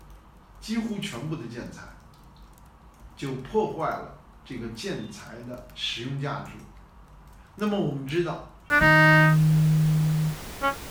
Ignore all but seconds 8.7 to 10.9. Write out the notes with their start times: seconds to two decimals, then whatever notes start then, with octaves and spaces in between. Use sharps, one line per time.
8.71 D4
8.81 D#3 D#4
10.62 C#4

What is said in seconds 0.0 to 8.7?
几乎全部的建材，就破坏了这个建材的使用价值。那么我们知道，